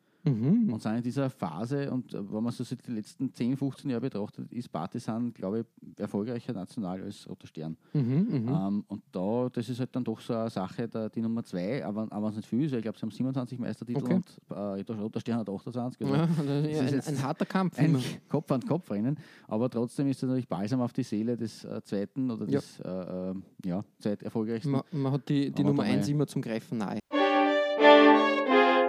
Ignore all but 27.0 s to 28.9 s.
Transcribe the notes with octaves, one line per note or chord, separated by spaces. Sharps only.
D4 G4 C#5
D5
A3 D4 G4 D5
C#5
C4 F4 G#4 C5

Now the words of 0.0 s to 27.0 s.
Mhm. Und sind in dieser Phase, und äh, wenn man so die letzten 10, 15 Jahre betrachtet, ist Partisan, glaube ich, erfolgreicher national als Roter Stern. Mhm, Ähm, und da, das ist halt dann doch so eine Sache, da, die Nummer zwei, aber, aber es nicht viel ist, ich glaube, sie haben 27 Meistertitel Okay. und äh, Roter Stern hat 28. Also Ja, das ist es ja ein, jetzt ein harter Kampf. ein immer. Kopf an Kopf rennen, aber trotzdem ist es natürlich balsam auf die Seele des äh, zweiten oder Ja. des äh, äh, ja, zweiterfolgreichsten. Man, man hat die, die Nummer dabei- 1 immer zum Greifen nahe.